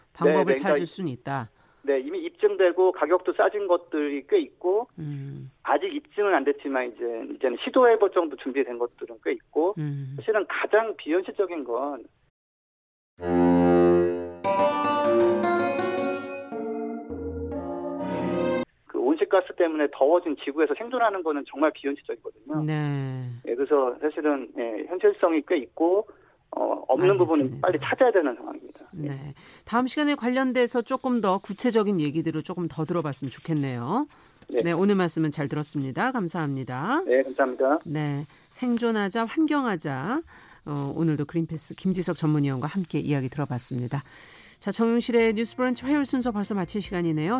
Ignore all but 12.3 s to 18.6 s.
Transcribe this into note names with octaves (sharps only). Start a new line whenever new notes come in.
F2
G3
D4
D4
A#2
G#2
F4
C#4
F#4
C#4
A#3 D4 A4 F5
E2 C#4 A#4
F3 C#4 D5
F2 B2 F#3 B3 D#4
B3 F4 C5